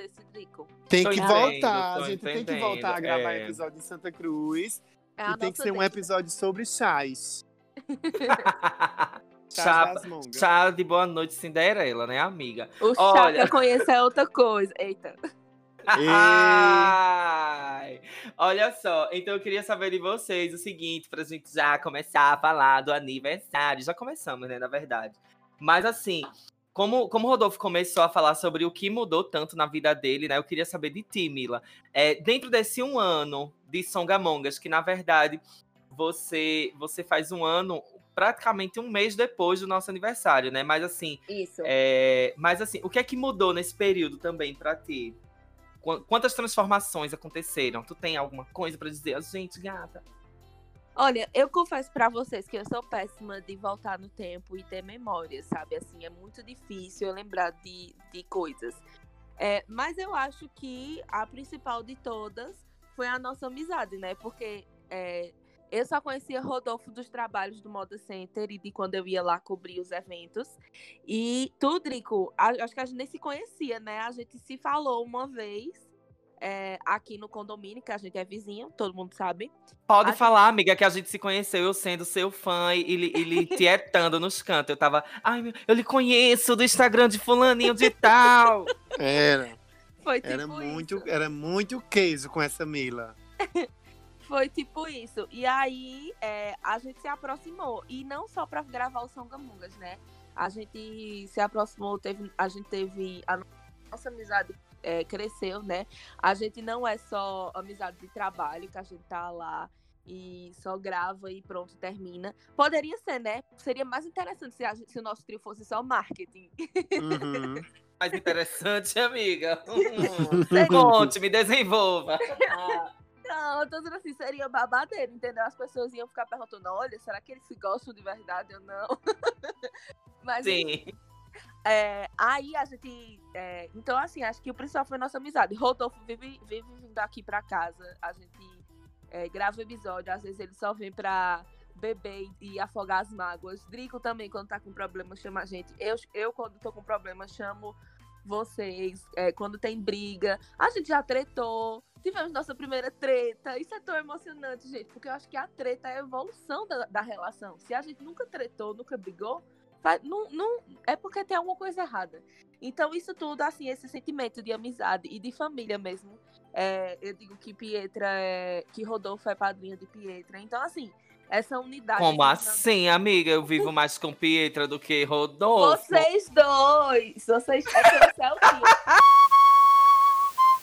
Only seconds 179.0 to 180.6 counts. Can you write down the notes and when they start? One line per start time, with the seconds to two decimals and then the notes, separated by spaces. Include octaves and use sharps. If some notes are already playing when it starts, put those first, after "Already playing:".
Already playing: C#6
179.31 C#6
180.38 C6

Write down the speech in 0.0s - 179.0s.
Esse Drico. Tem que voltar, a gente tem que voltar a gravar é. episódio em Santa Cruz. É e tem que ser um episódio sobre chás. Chás chá, chá de boa noite Cinderela, né, amiga? O chá Olha. que eu conheço é outra coisa. Eita. Ai, olha só, então eu queria saber de vocês o seguinte, pra gente já começar a falar do aniversário. Já começamos, né, na verdade. Mas assim, como, como o Rodolfo começou a falar sobre o que mudou tanto na vida dele, né? Eu queria saber de ti, Mila. É, dentro desse um ano de Songamongas, que na verdade você, você faz um ano praticamente um mês depois do nosso aniversário, né? Mas assim, Isso. é, mas assim, o que é que mudou nesse período também pra ti? Qu- Quantas transformações aconteceram? Tu tem alguma coisa pra dizer? Gente, gata. Olha, eu confesso pra vocês que eu sou péssima de voltar no tempo e ter memória, sabe? Assim, é muito difícil eu lembrar de, de coisas. É, mas eu acho que a principal de todas foi a nossa amizade, né? Porque é, eu só conhecia Rodolfo dos trabalhos do Moda Center e de quando eu ia lá cobrir os eventos. E tu, Drico, a- acho que a gente nem se conhecia, né? A gente se falou uma vez é, aqui no condomínio, que a gente é vizinho, todo mundo sabe. Pode Acho- falar, amiga, que a gente se conheceu eu sendo seu fã e ele, ele tietando nos cantos. Eu tava, ai, meu, eu lhe conheço do Instagram de fulaninho de tal. Era. Foi tipo Era muito, isso. era muito queijo com essa Mila. Foi tipo isso. E aí é, a gente se aproximou. E não só pra gravar o Songamungas, né? A gente se aproximou, teve, a gente teve. A nossa amizade é, cresceu, né? A gente não é só amizade de trabalho, que a gente tá lá e só grava e pronto, termina. Poderia ser, né? Seria mais interessante se, a gente- se o nosso trio fosse só marketing. Uhum. Mais interessante, amiga. Hum. Conte, me desenvolva. Não, eu tô dizendo assim, seria babadeiro, entendeu? As pessoas iam ficar perguntando, olha, será que eles se gostam de verdade ou não? Mas Sim. é, aí a gente. é, então, assim, acho que o principal foi nossa amizade. Rodolfo vive, vive vindo aqui pra casa. A gente é, grava episódio, às vezes ele só vem pra, beber e afogar as mágoas. Drico também, quando tá com problema, chama a gente. Eu, eu quando tô com problema, chamo vocês. É, quando tem briga. A gente já tretou. Tivemos nossa primeira treta. Isso é tão emocionante, gente. Porque eu acho que a treta é a evolução da, da relação. Se a gente nunca tretou, nunca brigou, não, não, é porque tem alguma coisa errada. Então, isso tudo, assim, esse sentimento de amizade e de família mesmo. É, eu digo que Pietra é. Que Rodolfo é padrinho de Pietra. Então, assim, essa unidade. Como assim, assim, amiga? Eu vivo mais com Pietra do que Rodolfo. Vocês dois! Vocês... É porque você é o tio.